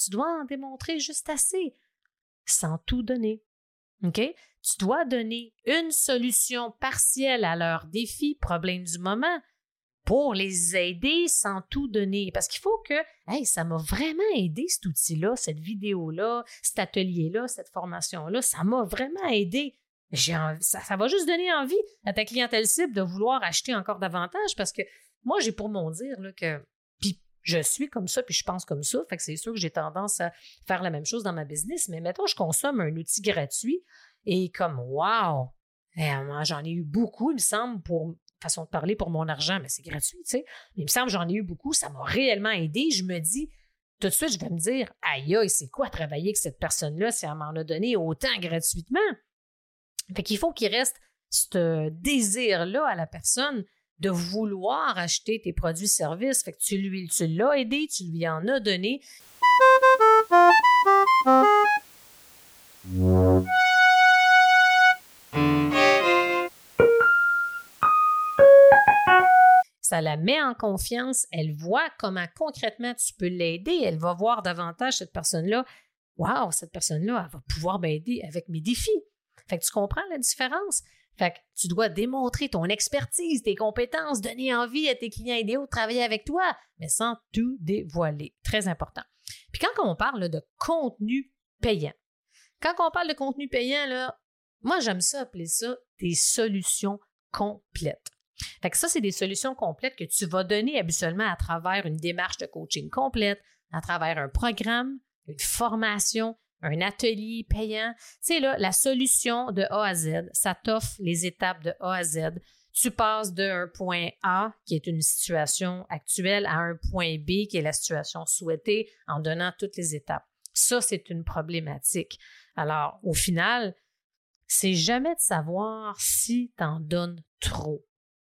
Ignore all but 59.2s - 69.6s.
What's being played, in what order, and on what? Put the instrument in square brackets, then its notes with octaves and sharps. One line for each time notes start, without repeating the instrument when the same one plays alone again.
[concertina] B5
C5
C5
A4
F4
A5
B5
G4
C6
C4
G#4
G#5
[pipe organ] F#2
F#5
[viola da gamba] E2 D3
G4 C#5 D#5
F4 C5
[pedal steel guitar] A#4
F6
D#6
C#5
G#5
G#5
F#4
F#5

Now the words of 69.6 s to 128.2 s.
Ça la met en confiance. Elle voit comment concrètement tu peux l'aider. Elle va voir davantage cette personne-là. Wow, cette personne-là, elle va pouvoir m'aider avec mes défis. Fait que tu comprends la différence? Fait que tu dois démontrer ton expertise, tes compétences, donner envie à tes clients idéaux de travailler avec toi, mais sans tout dévoiler. Très important. Puis quand on parle de contenu payant, quand on parle de contenu payant, là, moi, j'aime ça appeler ça des solutions complètes. Fait que ça, c'est des solutions complètes que tu vas donner habituellement à travers une démarche de coaching complète, à travers un programme, une formation, un atelier payant. Tu sais, là, la solution de A à Z, ça t'offre les étapes de A à Z. Tu passes d'un point A, qui est une situation actuelle, à un point B, qui est la situation souhaitée, en donnant toutes les étapes. Ça, c'est une problématique. Alors, au final, c'est jamais de savoir si tu en donnes trop,